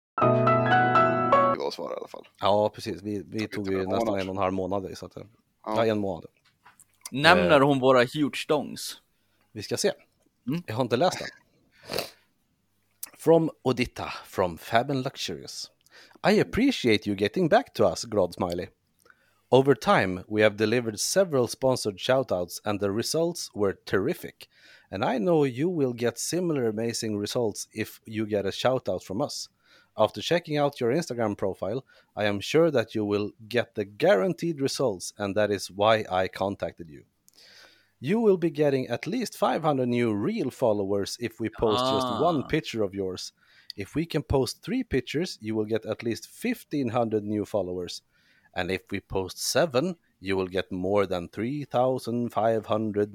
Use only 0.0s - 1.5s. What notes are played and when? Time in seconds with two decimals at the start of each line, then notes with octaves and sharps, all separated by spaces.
0.18 E6
0.21 B2 A3 D#5 D#6
0.47 E5 E6
0.66 G#6
0.71 F#5 F#6
0.95 E5 E6
1.32 C#5 C#6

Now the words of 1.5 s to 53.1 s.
var att svara i alla fall. Ja, precis. Vi, vi tog ju nästan en och en halv månad. Så att, ja. Ja. en månad. Nämner Eh. hon våra huge dongs? Vi ska se. Mm. Jag har inte läst den. From Oditta, from Fab and Luxurious. I appreciate you getting back to us, Grod smiley. Over time, we have delivered several sponsored shoutouts and the results were terrific. And I know you will get similar amazing results if you get a shoutout from us. After checking out your Instagram profile, I am sure that you will get the guaranteed results, and that is why I contacted you. You will be getting at least 500 new real followers if we post just one Ah. picture of yours. If we can post three pictures, you will get at least 1500 new followers. And if we post seven, you will get more than 3500